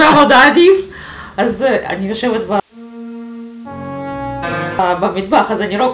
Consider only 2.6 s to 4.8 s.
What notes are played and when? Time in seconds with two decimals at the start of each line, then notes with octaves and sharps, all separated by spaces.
2.72 A#3
3.67 F#1 C#4
4.08 B1
4.43 G#2 D#3 F3 B3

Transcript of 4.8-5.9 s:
במטבח, אז אני רואה